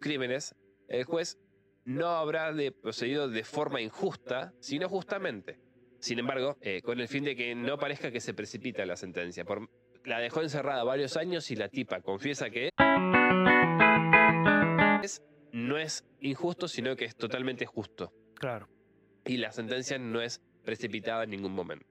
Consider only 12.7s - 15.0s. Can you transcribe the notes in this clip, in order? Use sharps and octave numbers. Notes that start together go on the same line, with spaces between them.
C#4 E4
F#3
B3 D4 F#4
F#3
B3 D4 F#4
E3
A3 E4 G#4 B4
E3
A3 E4 G#4 B4
E3
G#3 D4
E3
G#3 D4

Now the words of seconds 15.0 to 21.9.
es, no es injusto, sino que es totalmente justo. Claro, Y la sentencia no es precipitada en ningún momento.